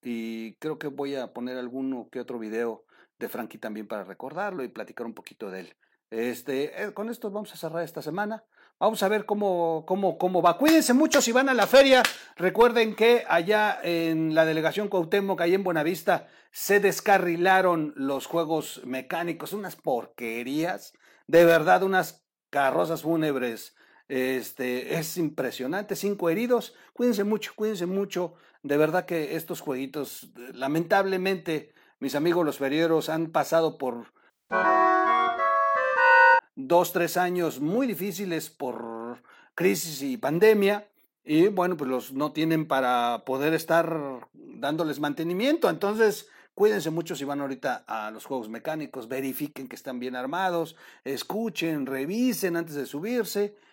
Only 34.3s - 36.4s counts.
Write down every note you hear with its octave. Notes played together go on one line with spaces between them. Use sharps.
F#3 A3 B4 G5
E4 F#4
A#3 F#4 F5 C#6
C#5 E5
C5 D5
B4 C5 A#5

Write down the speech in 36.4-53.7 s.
dos, tres años muy difíciles por crisis y pandemia. Y bueno, pues los no tienen para poder estar dándoles mantenimiento. Entonces, cuídense mucho si van ahorita a los juegos mecánicos, verifiquen que están bien armados, escuchen, revisen antes de subirse